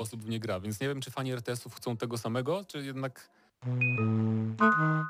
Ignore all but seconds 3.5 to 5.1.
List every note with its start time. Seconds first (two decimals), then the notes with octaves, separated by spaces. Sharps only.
3.65 B2
3.81 D#7
3.98 A2 A4
4.60 A3 C6 D#6 F#6
4.75 D#3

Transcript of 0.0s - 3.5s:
osób w nie gra, więc nie wiem, czy fani RTS-ów chcą tego samego, czy jednak